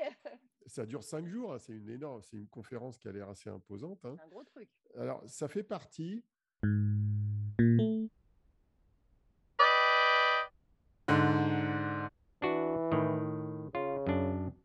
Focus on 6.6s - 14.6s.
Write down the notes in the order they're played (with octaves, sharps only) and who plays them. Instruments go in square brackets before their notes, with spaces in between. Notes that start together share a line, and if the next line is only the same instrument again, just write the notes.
[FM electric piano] G#2
A#2
A3
[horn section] B4 D5 D#5 G5
[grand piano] G#2 D3
[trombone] E3 [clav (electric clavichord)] D4 F#4
[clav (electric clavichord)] A2 D#3
[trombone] C#3 [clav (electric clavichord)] F4
[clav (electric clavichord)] F#2 D4